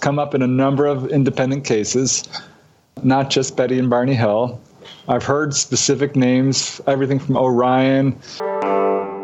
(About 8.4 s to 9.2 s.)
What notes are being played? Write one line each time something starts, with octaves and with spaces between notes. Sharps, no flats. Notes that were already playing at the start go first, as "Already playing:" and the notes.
Already playing: G3 A4
G2